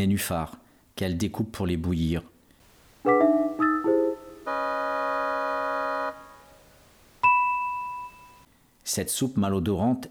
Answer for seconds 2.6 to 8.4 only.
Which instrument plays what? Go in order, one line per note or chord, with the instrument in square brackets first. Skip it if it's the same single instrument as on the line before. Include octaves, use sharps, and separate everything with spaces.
[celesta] D4 G#4 B4 F#5 D6 B6
D4 D#4 E5
D#4 D#6 E6 A6
E4 G4 G#4 C5
[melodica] C#4 B4 D#5
[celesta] B5 E7